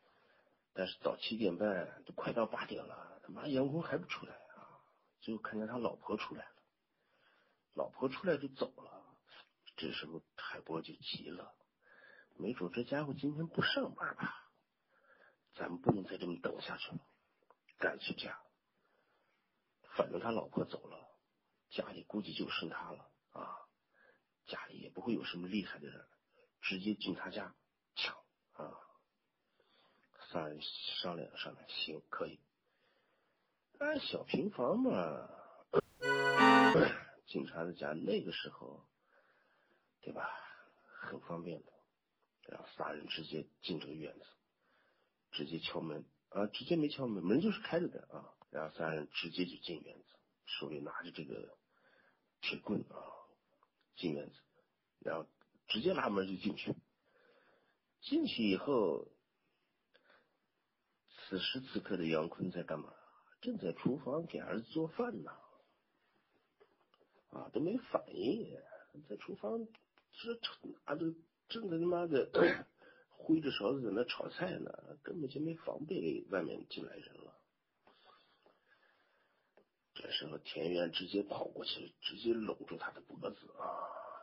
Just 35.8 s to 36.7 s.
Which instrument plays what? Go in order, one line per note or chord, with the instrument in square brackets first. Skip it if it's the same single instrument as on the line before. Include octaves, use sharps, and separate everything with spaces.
[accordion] C#3 B4 F#6
[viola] A3 A#5 [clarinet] C4 [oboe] D6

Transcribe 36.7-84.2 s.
警察的家那个时候，对吧？很方便的。然后仨人直接进这个院子，直接敲门啊，直接没敲门，门就是开着的啊。然后三人直接就进院子，手里拿着这个铁棍啊，进院子，然后直接拉门就进去。进去以后。此时此刻的杨坤在干嘛？正在厨房给儿子做饭呢，啊，都没反应，在厨房这拿着正在他妈的挥着勺子在那炒菜呢，根本就没防备外面进来人了。这时候田园直接跑过去，直接搂住他的脖子啊，